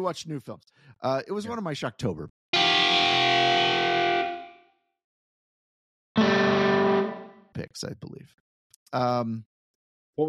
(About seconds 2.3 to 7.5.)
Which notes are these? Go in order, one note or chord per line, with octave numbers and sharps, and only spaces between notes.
F4 G4
G3 A3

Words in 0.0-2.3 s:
watch new films uh it was Yeah. one of my shocktober